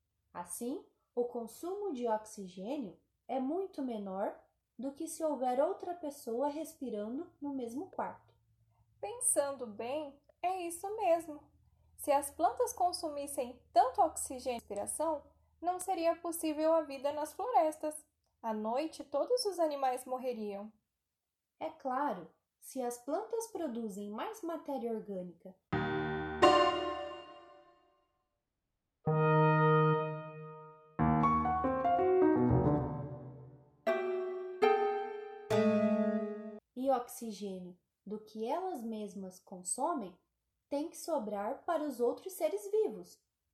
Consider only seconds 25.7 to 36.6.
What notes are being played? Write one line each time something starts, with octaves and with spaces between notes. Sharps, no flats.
D#2
D#4 F4 F#4 D5 C6 F7
D#3 A#4 D#5
D#2
C#6
F#5
C4
F5
F#4
D#4
B2
F1
D3
F#4 G4 E5
G#4 A4 G5
G#3 A3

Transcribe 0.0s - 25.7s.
Assim, o consumo de oxigênio é muito menor do que se houver outra pessoa respirando no mesmo quarto. Pensando bem, é isso mesmo. Se as plantas consumissem tanto oxigênio e respiração, não seria possível a vida nas florestas. À noite, todos os animais morreriam. É claro, se as plantas produzem mais matéria orgânica